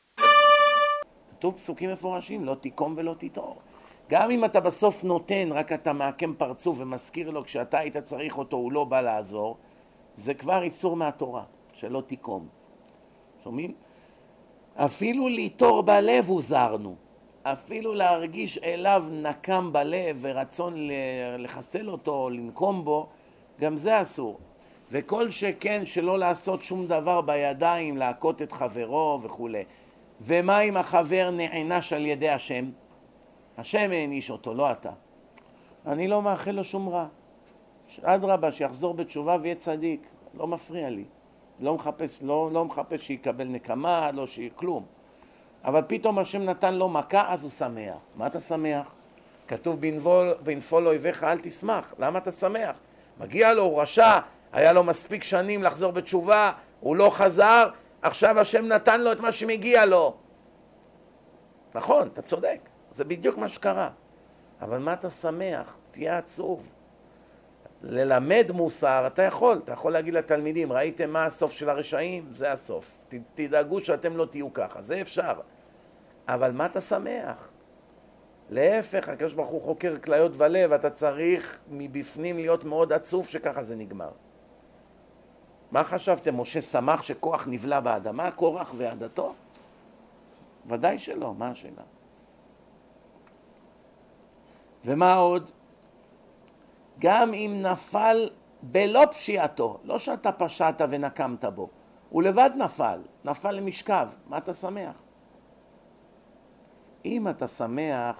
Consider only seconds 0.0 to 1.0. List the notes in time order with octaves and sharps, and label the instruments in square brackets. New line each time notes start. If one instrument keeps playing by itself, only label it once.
[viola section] D5